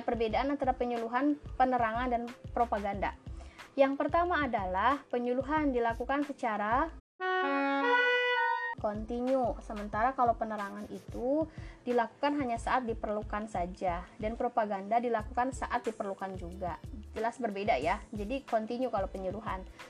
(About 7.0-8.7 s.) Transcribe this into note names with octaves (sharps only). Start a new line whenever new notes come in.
F#4
C#4
B4
A#5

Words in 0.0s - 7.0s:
ya perbedaan antara penyuluhan, penerangan, dan propaganda. Yang pertama adalah penyuluhan dilakukan secara